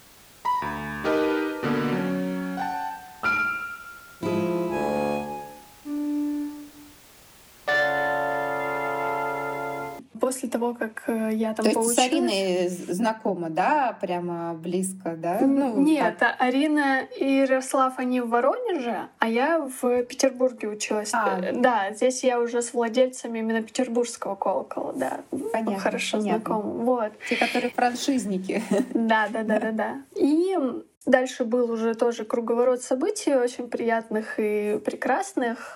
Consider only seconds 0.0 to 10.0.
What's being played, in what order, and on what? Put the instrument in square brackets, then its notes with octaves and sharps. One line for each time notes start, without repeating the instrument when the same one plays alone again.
[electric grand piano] A#5 B5
D2
D#4 G4 A#4 B4 D#5 A5
B2 D3 A#3 B3
F#3 C#4
F#5 G5 A5
[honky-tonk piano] E6 F6 D7
[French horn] F3 [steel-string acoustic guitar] G#3 E4
[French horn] D2 [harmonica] G#5
[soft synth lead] D4
[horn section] C#3 F4 A4 [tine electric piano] D5 F#5 A6